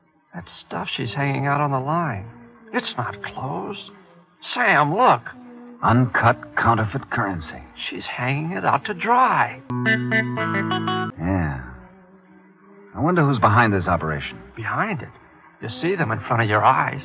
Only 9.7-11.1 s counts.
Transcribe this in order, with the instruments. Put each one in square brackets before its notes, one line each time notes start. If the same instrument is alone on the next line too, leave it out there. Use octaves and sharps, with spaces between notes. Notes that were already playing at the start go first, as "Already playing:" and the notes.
Already playing: [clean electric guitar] B2
A3
A3
A2 E3 A3
G3
F#4
F#4